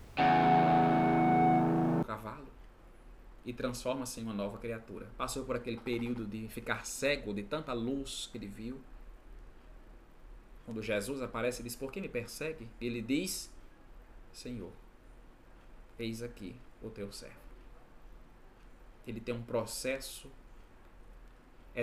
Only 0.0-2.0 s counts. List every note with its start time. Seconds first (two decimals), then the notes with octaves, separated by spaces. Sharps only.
0.19 E2 C#3 F#5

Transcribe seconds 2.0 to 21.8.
cavalo, e transforma-se em uma nova criatura. Passou por aquele período de ficar cego de tanta luz que ele viu. Quando Jesus aparece e diz: Por que me persegue? Ele diz: Senhor, eis aqui o teu servo. Ele tem um processo, é